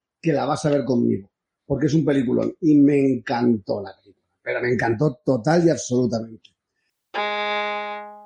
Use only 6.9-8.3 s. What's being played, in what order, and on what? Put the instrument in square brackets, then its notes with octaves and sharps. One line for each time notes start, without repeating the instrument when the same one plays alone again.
[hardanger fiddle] G#3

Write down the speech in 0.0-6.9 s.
que la vas a ver conmigo. Porque es un peliculón. Y me encantó la película. Pero me encantó total y absolutamente.